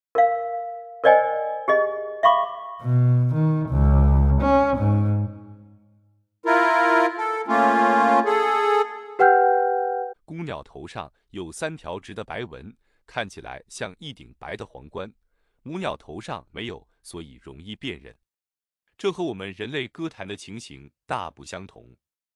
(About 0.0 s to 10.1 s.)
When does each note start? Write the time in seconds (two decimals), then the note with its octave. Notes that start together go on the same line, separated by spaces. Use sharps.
0.15 A#4 F5
1.04 A#4 C5 D5 D#5 G5 G#5
1.68 G4 G#4 D#5
2.23 E5 F5 B5 C#6 D6
2.82 B2
3.34 D#3
3.69 C#2
4.42 C#4
4.77 G#2
6.46 E4 F4 A#4
7.18 A4
7.48 A3 A#3 C#4 F4
8.25 G#4 A4
9.19 G4 B4 F#5 G5 F6 G6